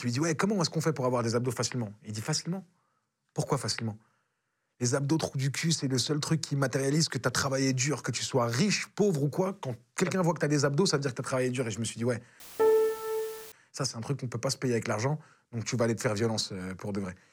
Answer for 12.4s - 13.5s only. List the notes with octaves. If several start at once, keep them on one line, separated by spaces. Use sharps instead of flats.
A4